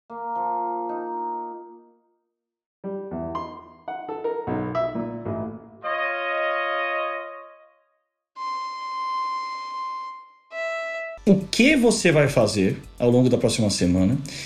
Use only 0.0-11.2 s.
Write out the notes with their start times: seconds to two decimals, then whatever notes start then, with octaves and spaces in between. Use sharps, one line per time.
0.10 A#3
0.35 F3
0.89 D#4
2.84 G3
3.11 E2
3.35 C6
3.88 F#5
4.09 A4
4.24 A#4
4.47 B1
4.75 E5
4.95 A#2
5.25 A1
5.83 F4 C#5 D#5
8.38 C6
10.52 E5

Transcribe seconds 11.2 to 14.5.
o que você vai fazer ao longo da próxima semana,